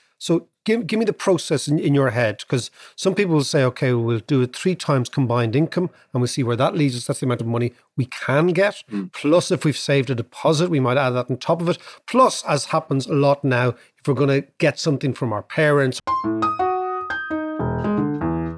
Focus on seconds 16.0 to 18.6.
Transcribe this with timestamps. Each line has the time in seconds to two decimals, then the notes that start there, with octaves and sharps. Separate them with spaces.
16.07 C6
16.24 A2
16.42 D#6
16.59 F#4
17.10 G6
17.30 D#4
17.59 E1
17.84 G#3
17.98 D3
18.21 E2